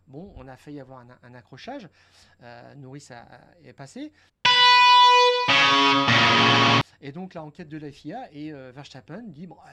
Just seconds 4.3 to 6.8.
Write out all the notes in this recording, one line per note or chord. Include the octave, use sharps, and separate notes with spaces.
B4
C#3
A#2 C#3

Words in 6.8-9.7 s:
Et donc, la enquête de la FIA. Et euh, Verstappen dit Bon,